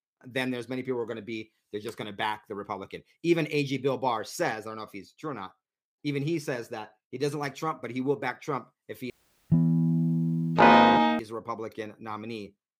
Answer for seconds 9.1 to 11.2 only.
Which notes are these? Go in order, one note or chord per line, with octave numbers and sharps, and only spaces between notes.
E3 B3
G#1 F3 A#3 D#4 B4 G#5 A#5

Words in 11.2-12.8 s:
is a Republican nominee